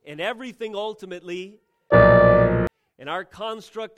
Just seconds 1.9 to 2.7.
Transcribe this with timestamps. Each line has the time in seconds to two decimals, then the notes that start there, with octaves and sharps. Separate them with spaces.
1.92 B1 A#2 F3 D5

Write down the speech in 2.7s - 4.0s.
and our construct